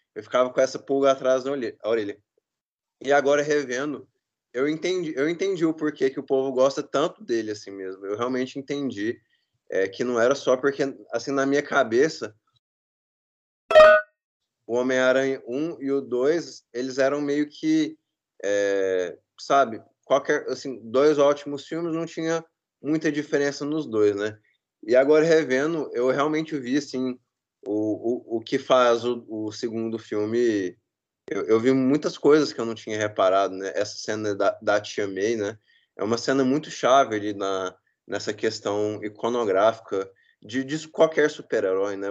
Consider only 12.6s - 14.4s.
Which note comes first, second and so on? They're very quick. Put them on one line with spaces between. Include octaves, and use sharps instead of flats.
E5 D#5 D#6 F#6